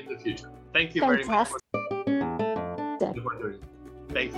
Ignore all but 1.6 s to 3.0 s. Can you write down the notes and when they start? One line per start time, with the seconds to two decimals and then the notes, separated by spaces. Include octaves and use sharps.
1.74 D5
1.91 G4
2.07 C#4
2.21 E2
2.39 A3
2.56 F2
2.78 D4